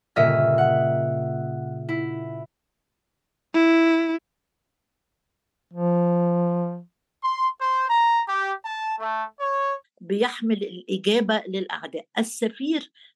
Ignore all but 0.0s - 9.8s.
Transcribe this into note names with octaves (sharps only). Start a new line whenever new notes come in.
G1 A#2 C#3 D#5 E5 F6
F#5
E4
E4
F3
C6
C5
A#5
G4
A5
A3
C#5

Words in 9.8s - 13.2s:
بيحمل الإجابة للأعداء. السفير